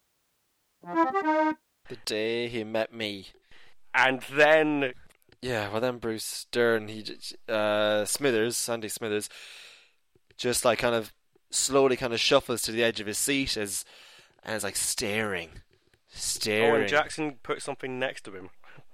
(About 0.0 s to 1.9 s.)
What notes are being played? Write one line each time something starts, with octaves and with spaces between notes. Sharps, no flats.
F3
E4
C4
G4
D#4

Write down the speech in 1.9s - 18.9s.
The day he met me. And then, Yeah, well then Bruce Dern, he uh, Smithers, Sandy Smithers, just like kind of slowly kind of shuffles to the edge of his seat as and is like staring, staring. Owen Jackson put something next to him.